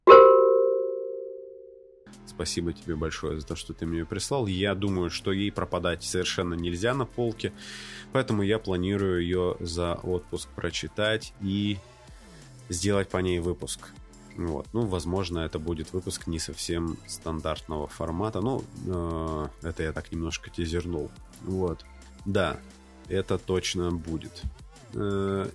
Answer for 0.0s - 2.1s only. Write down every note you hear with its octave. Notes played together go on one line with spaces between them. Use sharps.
F#4 G4 A#4 C5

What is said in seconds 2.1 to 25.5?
спасибо тебе большое за то, что ты мне ее прислал. Я думаю, что ей пропадать совершенно нельзя на полке, поэтому я планирую ее за отпуск прочитать и сделать по ней выпуск. Вот. Ну, возможно, это будет выпуск не совсем стандартного формата. Ну, э, это я так немножко тизернул. Вот. Да, это точно будет. Э,